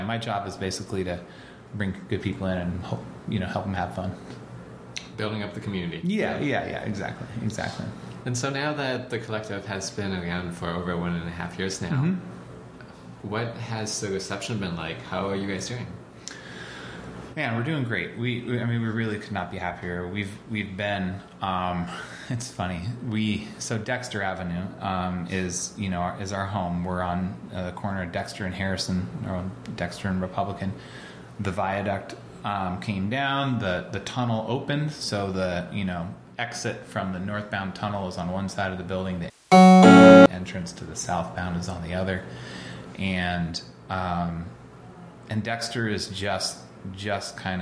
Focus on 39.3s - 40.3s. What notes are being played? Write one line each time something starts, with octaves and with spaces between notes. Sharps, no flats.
F#3
A2 C#4